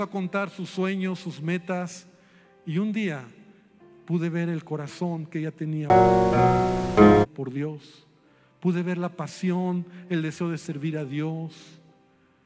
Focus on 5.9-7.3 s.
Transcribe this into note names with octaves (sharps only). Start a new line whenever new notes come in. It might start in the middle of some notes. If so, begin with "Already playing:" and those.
Already playing: A#2 F#3 F#4
B2 F#3
G#2 F3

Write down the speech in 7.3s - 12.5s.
por Dios. Pude ver la pasión, el deseo de servir a Dios.